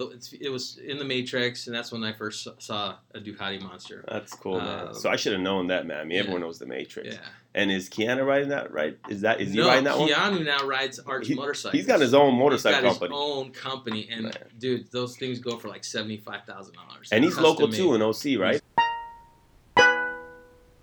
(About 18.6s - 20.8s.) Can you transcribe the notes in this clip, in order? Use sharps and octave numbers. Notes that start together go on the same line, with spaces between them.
A#5
B4 G#5 B5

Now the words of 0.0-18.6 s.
the- it's, it was in the Matrix, and that's when I first saw a Ducati Monster. That's cool, man. Uh, so I should have known that, man. I mean, yeah. everyone knows the Matrix. Yeah, And is Keanu riding that? Right? Is that is he no, riding that one? Keanu now rides Arch He- motorcycles. He's got his own motorcycle He's got company, his own company, and Man. dude, those things go for like seventy five thousand dollars. and he's local too in OC, right?